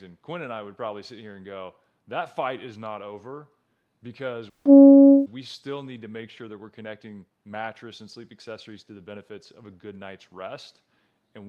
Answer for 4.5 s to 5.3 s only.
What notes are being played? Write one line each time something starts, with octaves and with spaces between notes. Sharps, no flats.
C#4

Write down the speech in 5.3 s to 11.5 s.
we still need to make sure that we're connecting mattress and sleep accessories to the benefits of a good night's rest. And